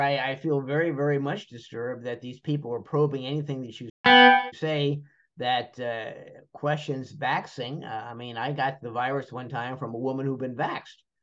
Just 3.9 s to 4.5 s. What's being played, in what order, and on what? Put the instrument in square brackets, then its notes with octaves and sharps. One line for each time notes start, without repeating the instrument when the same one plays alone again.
[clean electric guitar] B3 [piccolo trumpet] G5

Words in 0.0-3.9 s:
I, I feel very, very much disturbed that these people are probing anything that you